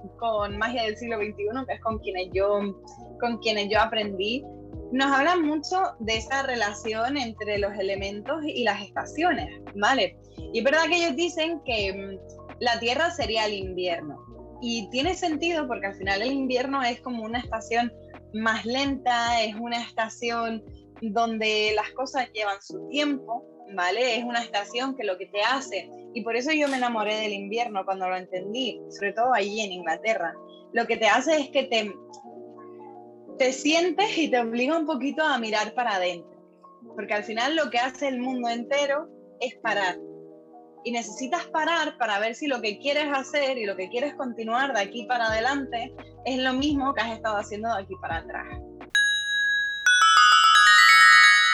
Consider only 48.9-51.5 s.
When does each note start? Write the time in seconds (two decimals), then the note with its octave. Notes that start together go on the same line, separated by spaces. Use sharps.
48.95 G#6
49.86 F#6
50.02 E6
50.17 D#6
50.32 E6
50.44 E6
50.55 G#6
50.67 A#6
50.78 B6
50.89 C#7
51.01 A#6
51.12 G#6
51.24 G#6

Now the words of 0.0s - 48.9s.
con magia del siglo XXI, que es con quienes yo, con quienes yo aprendí, nos hablan mucho de esa relación entre los elementos y las estaciones, ¿vale? Y es verdad que ellos dicen que mm, la Tierra sería el invierno. Y tiene sentido porque al final el invierno es como una estación más lenta, es una estación donde las cosas llevan su tiempo, ¿vale? Es una estación que lo que te hace, y por eso yo me enamoré del invierno cuando lo entendí, sobre todo allí en Inglaterra, lo que te hace es que te, te sientes y te obliga un poquito a mirar para adentro. Porque al final lo que hace el mundo entero es parar. y necesitas parar para ver si lo que quieres hacer y lo que quieres continuar de aquí para adelante es lo mismo que has estado haciendo de aquí para atrás.